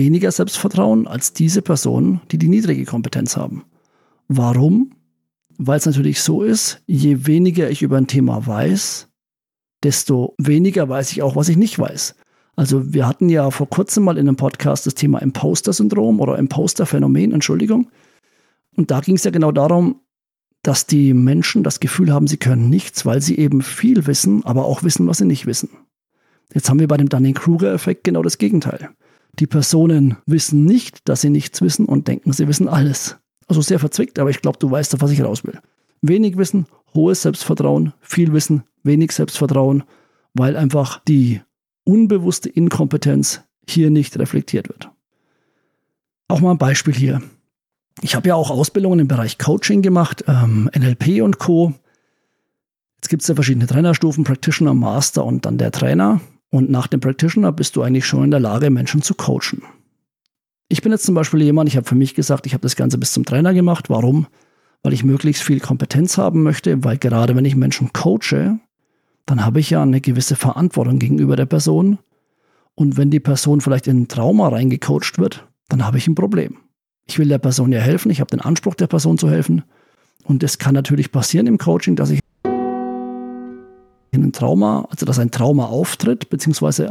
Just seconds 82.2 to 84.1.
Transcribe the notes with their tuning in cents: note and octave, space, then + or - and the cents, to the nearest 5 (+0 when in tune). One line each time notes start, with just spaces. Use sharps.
G#3 -30 B3 +0 F#4 +35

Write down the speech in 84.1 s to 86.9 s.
in ein Trauma, also dass ein Trauma auftritt, beziehungsweise